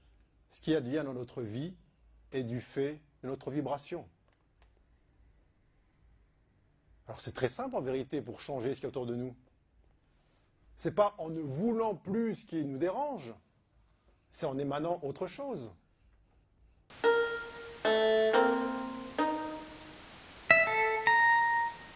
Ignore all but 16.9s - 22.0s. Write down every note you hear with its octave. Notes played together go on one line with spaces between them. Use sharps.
A#4
A3
A#3 C4
D#4
E5
A4
A#5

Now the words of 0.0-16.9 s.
ce qui advient dans notre vie est du fait de notre vibration. Alors c'est très simple en vérité pour changer ce qui est autour de nous. Ce n'est pas en ne voulant plus ce qui nous dérange, c'est en émanant autre chose.